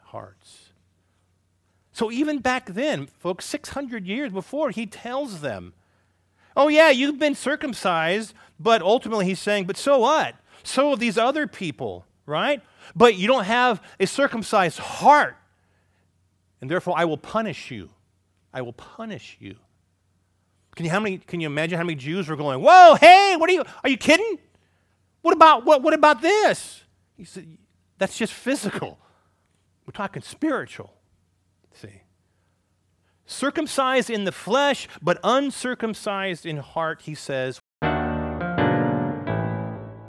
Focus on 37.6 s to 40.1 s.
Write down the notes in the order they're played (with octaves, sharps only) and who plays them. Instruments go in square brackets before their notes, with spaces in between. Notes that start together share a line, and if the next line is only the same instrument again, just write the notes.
[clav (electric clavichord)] D#2 D#3 D4 F#4 E5 F#5
F3
G#2 B2 D3 F#3 A#3 D4
A1 E4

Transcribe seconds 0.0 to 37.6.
hearts. So even back then, folks, 600 years before, he tells them, Oh, yeah, you've been circumcised, but ultimately he's saying, But so what? So have these other people right? But you don't have a circumcised heart. And therefore, I will punish you. I will punish you. Can you, how many, can you imagine how many Jews were going, Whoa, hey, what are you, are you kidding? What about, what, what about this? He said, That's just physical. We're talking spiritual. See? Circumcised in the flesh, but uncircumcised in heart, he says,